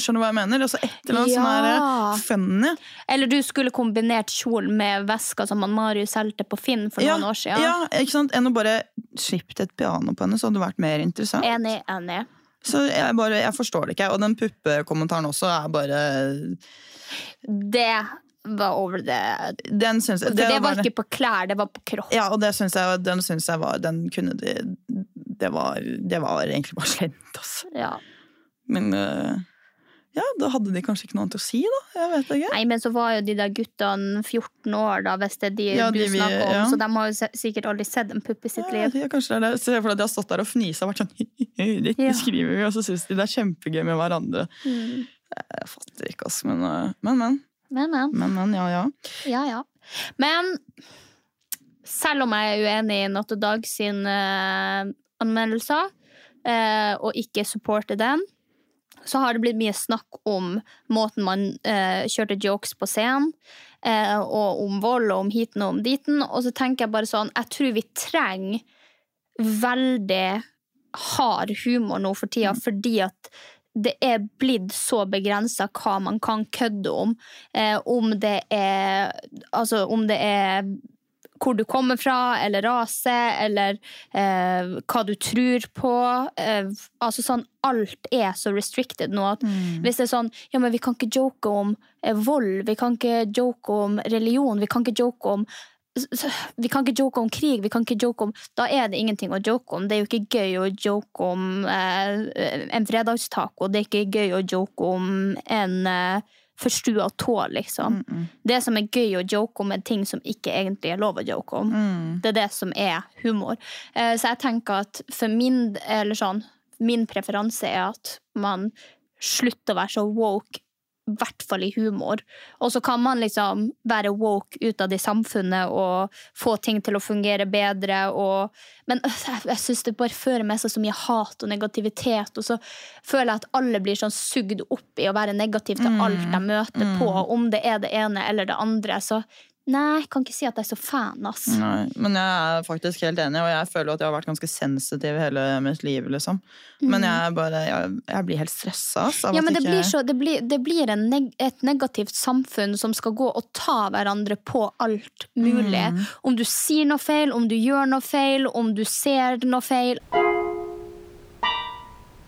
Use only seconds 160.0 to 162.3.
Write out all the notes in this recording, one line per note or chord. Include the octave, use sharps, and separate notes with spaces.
F4 G#4 F5 B5
A#5 B5 D6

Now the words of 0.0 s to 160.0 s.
Skjønner du hva jeg mener? Altså Et eller annet Ja. som er eh, funny. Eller du skulle kombinert kjolen med veska som han Marius solgte på Finn for Ja, noen år siden. ja, ikke sant? Enn å bare slippe et piano på henne, så hadde det vært mer interessant. Enig, enig. Så jeg, bare, jeg forstår det ikke. Og den puppekommentaren også er bare Det var over det. For jeg det, var var ikke på klær, det var på kropp. Ja, og det synes jeg, den syns jeg var Den kunne de Det var, det var egentlig bare slemt, altså. Ja. Men øh, ja, da hadde de kanskje ikke noe annet å si, da. Jeg vet ikke. Nei, men så var jo de der guttene 14 år, da, hvis det er de Ja, du de snakker om. ja. Så de har jo sikkert aldri sett en pupp i sitt Ja, liv. ja, kanskje det er det. Se for deg de har stått der og fnisa og vært sånn Dette skriver vi, og så syns de det er kjempegøy med hverandre. Mm. Jeg fatter ikke, altså. Men, øh, men, men. Men, men. Men, men, ja, ja. Ja, ja. Men selv om jeg er uenig i Natt og Dag sine eh, anmeldelser, eh, og ikke supporte den, så har det blitt mye snakk om måten man eh, kjørte jokes på scenen, eh, og om vold og om hiten og om diten. Og så tenker jeg bare sånn, jeg tror vi trenger veldig hard humor nå for tida, fordi at det er blitt så begrensa hva man kan kødde om. Eh, om det er Altså, om det er hvor du kommer fra, eller rase, eller eh, hva du tror på. Eh, altså sånn, Alt er så restricted nå. at Hvis det er sånn Ja, men vi kan ikke joke om eh, vold, vi kan ikke joke om religion, vi kan ikke joke om vi kan ikke joke om krig, vi kan ikke joke om Da er det ingenting å joke om. Det er jo ikke gøy å joke om eh, en fredagstaco. Det er ikke gøy å joke om en eh, forstua tå, liksom. Det som er gøy å joke om, er ting som ikke egentlig er lov å joke om. Det er det som er humor. Eh, så jeg tenker at for min, eller sånn, min preferanse er at man slutter å være så woke i hvert fall i humor. Og så kan man liksom være woke utad i samfunnet og få ting til å fungere bedre. Og, men jeg, jeg syns det bare fører med seg så mye hat og negativitet. Og så føler jeg at alle blir sånn sugd opp i å være negativ til alt de møter på. Om det er det ene eller det andre. Så nei, jeg kan ikke si at jeg er så fan. ass. Nei, men jeg er faktisk helt enig, og jeg føler at jeg har vært ganske sensitiv hele mitt liv. liksom. Men jeg, bare, jeg, jeg blir helt stressa. ass, Ja, men det ikke- blir, så, det blir, det blir en neg et negativt samfunn som skal gå og ta hverandre på alt mulig. Mm. Om du sier noe feil, om du gjør noe feil, om du ser noe feil.